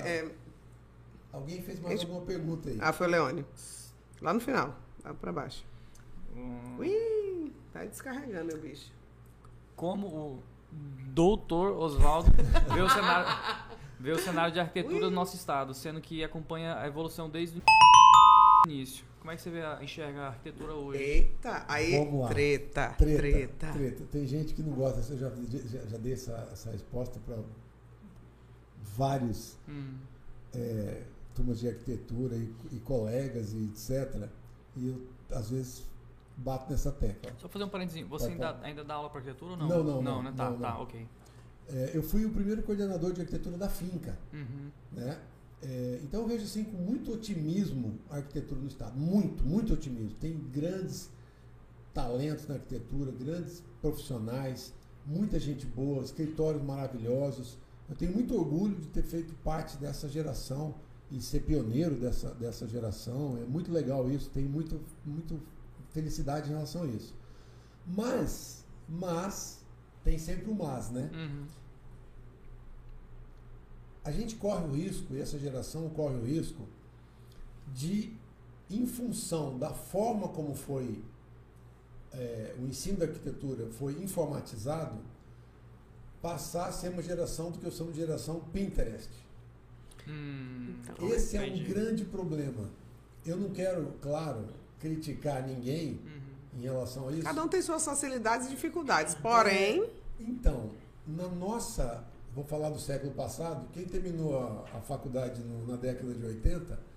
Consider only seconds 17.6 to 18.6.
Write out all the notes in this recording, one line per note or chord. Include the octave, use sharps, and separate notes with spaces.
A5
B5
C6
D#6